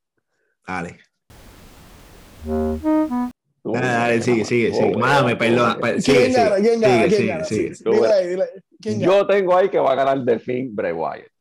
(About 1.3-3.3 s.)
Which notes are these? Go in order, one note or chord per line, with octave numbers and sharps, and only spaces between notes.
D#2
D#4
B3